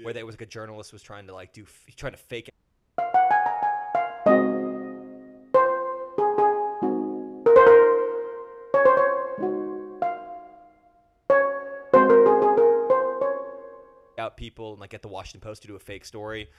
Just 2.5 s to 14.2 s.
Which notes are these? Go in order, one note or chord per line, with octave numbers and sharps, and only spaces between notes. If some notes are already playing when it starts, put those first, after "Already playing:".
F5
F#5
G#5
A#5
G#5
F5
G#3 C4 F#4 D#5
C5
G#4
G#4
G#3 C4 D#4 F#4
A#4
C5
A#4
C#5
C5
C#5
G#3 D#4 F#4
F5
C#5
G#3 C4 F#4 C5
A#4
G#4
G#4
A#4
C5
C#5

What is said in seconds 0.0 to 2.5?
where there was like a journalist was trying to like do f- trying to fake